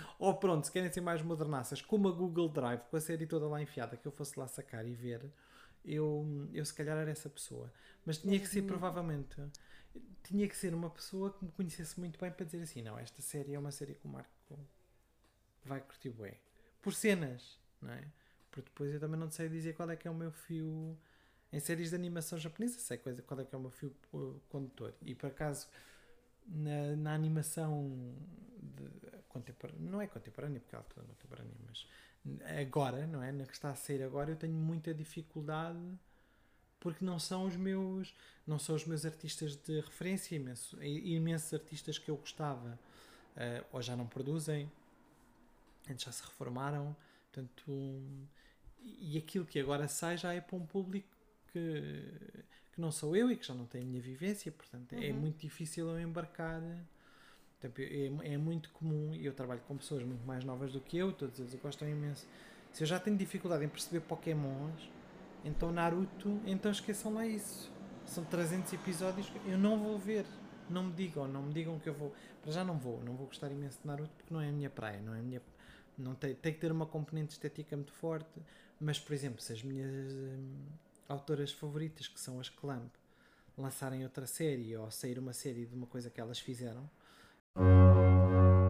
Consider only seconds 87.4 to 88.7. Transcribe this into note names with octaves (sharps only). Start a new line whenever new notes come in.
F#2
F#2
F#2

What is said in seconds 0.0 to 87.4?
ou pronto, se querem ser mais modernaças, com uma Google Drive, com a série toda lá enfiada, que eu fosse lá sacar e ver, eu, eu se calhar era essa pessoa. Mas tinha que ser provavelmente, tinha que ser uma pessoa que me conhecesse muito bem para dizer assim: não, esta série é uma série que o Marco vai curtir bué. Por cenas, não é? Porque depois eu também não sei dizer qual é que é o meu fio. Em séries de animação japonesa, sei coisa- qual é que é o meu fio uh, condutor. E por acaso, na, na animação contemporânea, não é contemporânea, porque ela é contemporânea, mas agora, não é? Na que está a sair agora, eu tenho muita dificuldade porque não são os meus não são os meus artistas de referência imenso, imensos artistas que eu gostava eh, ou já não produzem antes já se reformaram portanto um, e aquilo que agora sai já é para um público que, que não sou eu e que já não tem a minha vivência portanto é muito difícil eu embarcar é, é muito comum e eu trabalho com pessoas muito mais novas do que eu todos eles gostam imenso se eu já tenho dificuldade em perceber pokémons então Naruto, então esqueçam lá isso. São 300 episódios que eu não vou ver. Não me digam, não me digam que eu vou. Para já não vou, não vou gostar imenso de Naruto porque não é a minha praia, não é a minha. Não tem, tem que ter uma componente estética muito forte. Mas, por exemplo, se as minhas hum, autoras favoritas, que são as Clamp, lançarem outra série ou sair uma série de uma coisa que elas fizeram,